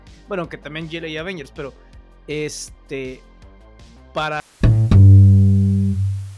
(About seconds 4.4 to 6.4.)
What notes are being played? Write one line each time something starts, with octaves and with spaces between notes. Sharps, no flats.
A2
G2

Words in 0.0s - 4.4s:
Bueno, que también y Avengers, pero. Este. Para